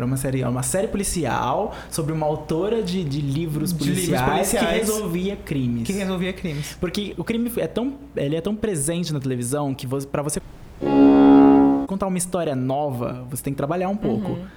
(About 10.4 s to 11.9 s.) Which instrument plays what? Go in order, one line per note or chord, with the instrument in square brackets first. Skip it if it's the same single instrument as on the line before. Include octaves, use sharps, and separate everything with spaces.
[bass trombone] C#2 [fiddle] C#4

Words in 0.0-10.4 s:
Era uma série, era uma série policial sobre uma autora de, de livros De livros policiais, que policiais. resolvia crimes. que resolvia crimes. Porque o crime é tão, ele é tão presente na televisão que você, para você